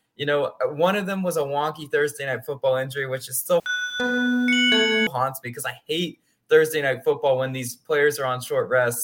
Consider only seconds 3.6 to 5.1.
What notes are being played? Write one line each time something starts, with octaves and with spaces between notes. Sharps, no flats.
F#6
B3
C#7 F#7
A3 G#6 C#7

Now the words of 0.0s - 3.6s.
You know, one of them was a wonky Thursday night football injury, which is still